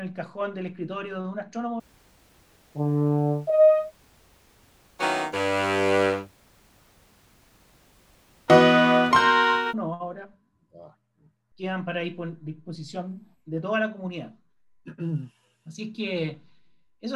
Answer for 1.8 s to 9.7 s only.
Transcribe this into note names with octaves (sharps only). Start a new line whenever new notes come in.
D3
D#5
D#3 F#3 A#3 B3 C#4 E4
G2
E3 B3 F#4 B4 D#5
F#4 A#4 C6 G6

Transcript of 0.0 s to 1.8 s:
en el cajón del escritorio de un astrónomo,